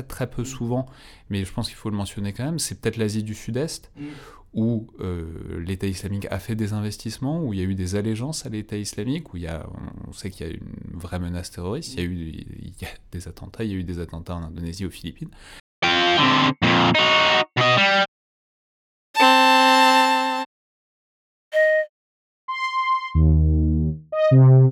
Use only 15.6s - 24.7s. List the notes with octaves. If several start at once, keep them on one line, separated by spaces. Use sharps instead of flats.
F4 G5
D3 C4
F2 A#2
D#4 F#4
B2 D#5
G3
C4 A5
D#5
C6
D#2
D#5
C3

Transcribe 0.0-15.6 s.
très peu souvent, mais je pense qu'il faut le mentionner quand même, c'est peut-être l'Asie du Sud-Est, Mm. Où euh, l'État islamique a fait des investissements, où il y a eu des allégeances à l'État islamique, où il y a, on sait qu'il y a une vraie menace terroriste, il y a eu il y a des attentats, il y a eu des attentats en Indonésie, aux Philippines.